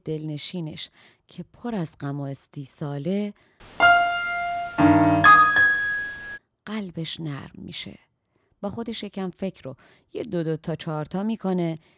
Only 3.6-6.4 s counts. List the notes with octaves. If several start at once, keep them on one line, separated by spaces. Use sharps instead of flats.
F5 F6
G2 D#3
D#6 G#6
G#6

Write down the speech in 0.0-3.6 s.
دلنشینش که پر از غم و استیصاله